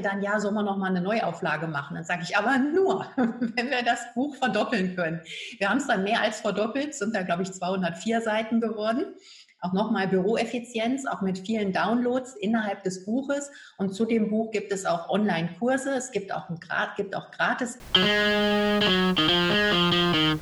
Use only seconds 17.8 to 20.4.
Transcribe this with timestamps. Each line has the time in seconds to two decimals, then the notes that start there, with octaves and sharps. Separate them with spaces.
17.96 F#3
18.02 G#3
18.81 G#3
18.87 F#3
19.18 D#3
19.29 F3
19.50 G#3
19.72 F3
19.92 F3
20.14 D#3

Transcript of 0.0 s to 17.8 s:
dann, ja, soll man noch mal eine Neuauflage machen? Dann sage ich, aber nur, wenn wir das Buch verdoppeln können. Wir haben es dann mehr als verdoppelt, sind da, glaube ich, 204 Seiten geworden auch nochmal Büroeffizienz, auch mit vielen Downloads innerhalb des Buches. Und zu dem Buch gibt es auch Online-Kurse. Es gibt auch, ein, gibt auch gratis